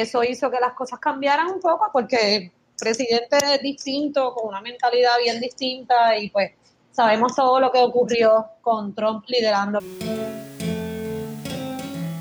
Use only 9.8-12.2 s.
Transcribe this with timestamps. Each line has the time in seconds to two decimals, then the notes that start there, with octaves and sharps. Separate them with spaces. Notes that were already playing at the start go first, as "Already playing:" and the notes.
Already playing: F#3
10.01 A3
10.15 C#3
10.60 F2 A3
11.05 D3
11.45 C#4
11.49 G#2 C4
11.79 C#4
11.94 E3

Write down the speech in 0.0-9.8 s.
eso hizo que las cosas cambiaran un poco porque el presidente es distinto, con una mentalidad bien distinta y pues sabemos todo lo que ocurrió con Trump liderando